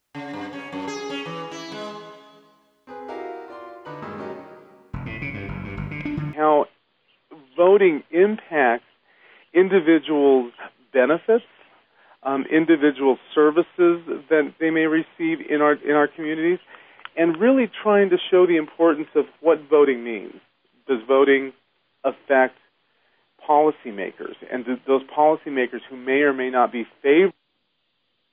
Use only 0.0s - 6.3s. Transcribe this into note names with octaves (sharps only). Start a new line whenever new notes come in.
C#3
G2
C#4
F#2
G#4
C#4
E3
E4
G#3
C4 G#4 B4
E4 F#4 G4 A#4 D#5 F5
F4 D5 C6
D3 D#4 B4 B5
G2 A#2 D#3 G#3 D#5 E6
F#3 C#4 D#4 G4 A#4 D#5
F1
A2
C#3
G2
F#1
G2
G1
D3
D4
D3